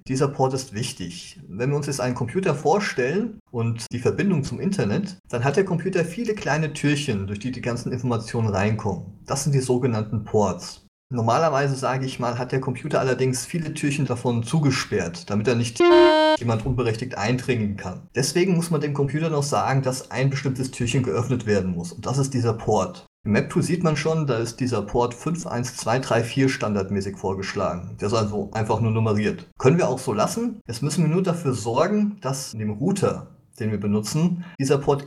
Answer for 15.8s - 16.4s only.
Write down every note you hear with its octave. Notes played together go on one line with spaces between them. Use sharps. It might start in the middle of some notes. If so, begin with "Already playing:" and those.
Already playing: F4
D#4